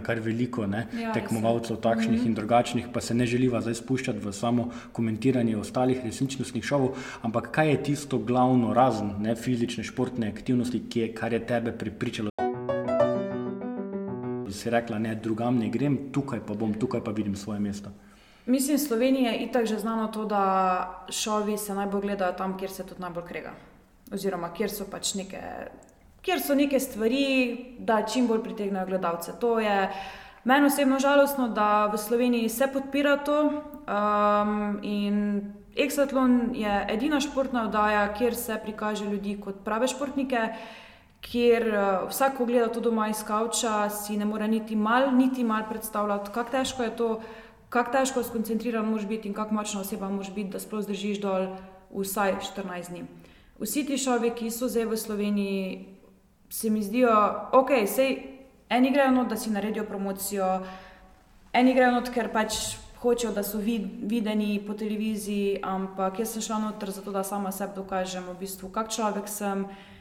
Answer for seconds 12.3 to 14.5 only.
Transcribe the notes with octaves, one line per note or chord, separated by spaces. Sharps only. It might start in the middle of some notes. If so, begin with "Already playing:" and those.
B3 F#4
B2
B2 C#5
B3 E5
B2 D5
G3
B2
G3
B3
G3
G3
B2
B2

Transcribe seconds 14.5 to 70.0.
da si rekla, ne drugam ne grem, tukaj pa bom, tukaj pa vidim svoje mesto. Mislim, Slovenija je itak že znano to, da šovi se najbolj gledajo tam, kjer se tudi najbolj krega. Oziroma, kjer so pač neke, kjer so neke stvari, da čim bolj pritegnejo gledalce. To je meni osebno žalostno, da v Sloveniji se podpira to. Um, in Exatlon je edina športna oddaja, kjer se prikaže ljudi kot prave športnike kjer uh, vsak, ko gleda to doma iz kavča, si ne more niti mal, niti mal predstavljati, kako težko je to, kako težko skoncentriran moraš biti in kako močna oseba moraš biti, da sploh zdržiš dol vsaj 14 dni. Vsi ti šovi, ki so zdaj v Sloveniji, se mi zdijo, ok, sej eni grejo not, da si naredijo promocijo, eni grejo not, ker pač. Hočejo, da so vid, videni po televiziji, ampak jaz sem šla noter zato, da sama sebi dokažem, v bistvu, kak človek sem,